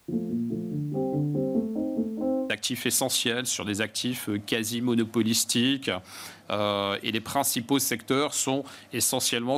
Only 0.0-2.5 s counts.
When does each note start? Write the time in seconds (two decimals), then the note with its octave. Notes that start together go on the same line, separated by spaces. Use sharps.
0.08 F3 A3
0.29 A#2
0.50 F3 A3
0.71 D3
0.91 G3 C4 G4
1.12 D3
1.34 G3 C4 G4
1.55 A3
1.75 C4 D#4
1.96 A3
2.17 C4 D#4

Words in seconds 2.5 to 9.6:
actifs essentiels, sur des actifs euh, quasi monopolistiques. Euh, et les principaux secteurs sont essentiellement,